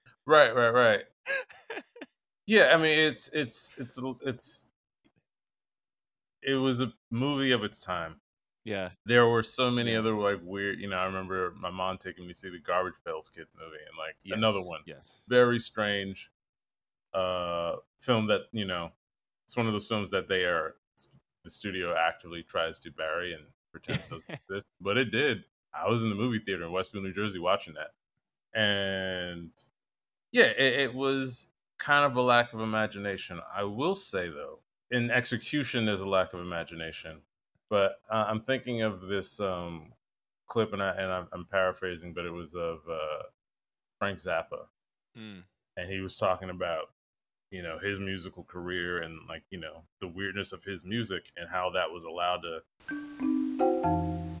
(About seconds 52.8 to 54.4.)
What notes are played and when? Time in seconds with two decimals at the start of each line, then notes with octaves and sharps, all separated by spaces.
52.89 D4 G6
53.20 C4 D#4
53.59 E4 F#4 C5 F#5 G5
53.83 F2 E3 D#4 F5 A5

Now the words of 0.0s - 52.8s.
Right right right. Yeah i mean it's it's it's it's it was a movie of its time. Yeah. There were so many other like weird you know i remember my mom taking me to see the garbage pails kids movie and like yes. another one. yes. Very strange uh, film that you know it's one of those films that they are the studio actively tries to bury and pretend doesn't exist, but it did. I was in the movie theater in Westfield, New Jersey, watching that, and yeah, it, it was kind of a lack of imagination. I will say though, in execution, there's a lack of imagination. But uh, I'm thinking of this um, clip, and I and I'm, I'm, paraphrasing, but it was of uh, Frank Zappa, mm. and he was talking about you know his musical career and like you know the weirdness of his music and how that was allowed to